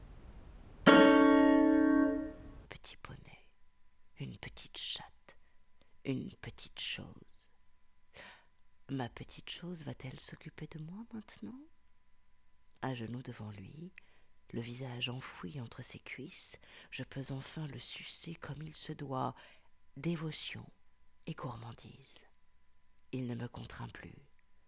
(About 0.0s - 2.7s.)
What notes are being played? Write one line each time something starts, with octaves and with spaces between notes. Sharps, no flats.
C#4 D#4 A4 C#5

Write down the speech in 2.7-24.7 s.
petit poney, une petite chatte, une petite chose. Ma petite chose va-t-elle s'occuper de moi maintenant? À genoux devant lui, le visage enfoui entre ses cuisses, je peux enfin le sucer comme il se doit, dévotion et gourmandise. Il ne me contraint plus.